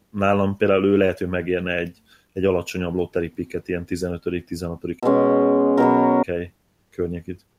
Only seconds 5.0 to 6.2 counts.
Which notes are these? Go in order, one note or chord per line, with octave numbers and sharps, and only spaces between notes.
B2 G#3 C#4
B2 F#3 B3 A#4